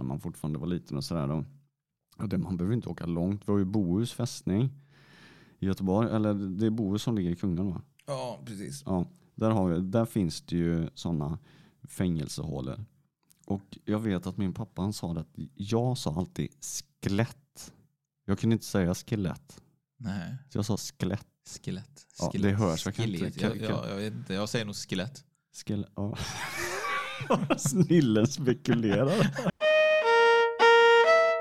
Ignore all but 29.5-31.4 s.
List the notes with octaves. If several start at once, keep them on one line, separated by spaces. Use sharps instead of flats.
D#5
A#4
A#4
E5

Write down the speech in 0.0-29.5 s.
man fortfarande var liten och sådär. Och det, man behöver inte åka långt. Vi har ju Bohus fästning i Göteborg, eller det är Bohus som ligger i Kungälv va? Ja, precis. Ja, där, har vi, där finns det ju sådana fängelsehålor. Och jag vet att min pappa han sa det att jag sa alltid skelett. Jag kunde inte säga skelett. Nej. Så jag sa skelett. Skelett. Ja, det hörs. Jag kan inte- Skelett. kan- Jag, jag, vet inte. Jag säger nog skelett. Skelett. Ja. Snillen spekulerar.